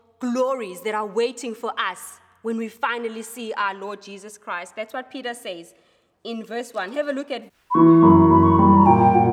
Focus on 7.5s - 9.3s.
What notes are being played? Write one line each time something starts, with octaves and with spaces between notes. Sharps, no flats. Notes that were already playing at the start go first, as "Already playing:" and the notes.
B5
E3 C#6
F#2 B5
F#2 B5
C#6
G3 B5
A#5
A#2 G5
A#2 F#5